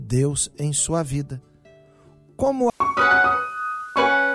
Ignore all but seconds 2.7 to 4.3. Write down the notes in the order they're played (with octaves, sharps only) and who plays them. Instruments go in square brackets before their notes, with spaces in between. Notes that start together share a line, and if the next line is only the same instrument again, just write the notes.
[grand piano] C#6
[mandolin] C#4 B4 F#5 [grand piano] D#6
[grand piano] F#6
D#6
[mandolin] C#4 B4 F#5 [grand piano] C#6